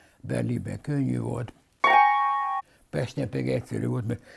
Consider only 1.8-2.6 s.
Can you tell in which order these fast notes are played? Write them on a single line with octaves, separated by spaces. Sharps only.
C#6 A#5 G5 G#5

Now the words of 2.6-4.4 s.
Pesten pedig egyszerű volt, mert